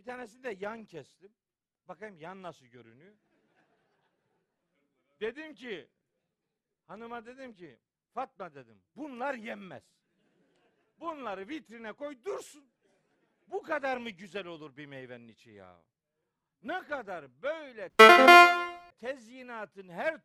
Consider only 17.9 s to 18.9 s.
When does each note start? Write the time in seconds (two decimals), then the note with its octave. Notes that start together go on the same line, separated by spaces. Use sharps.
17.99 A3
18.09 F4
18.18 C4
18.28 F4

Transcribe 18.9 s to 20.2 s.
tezyinatın her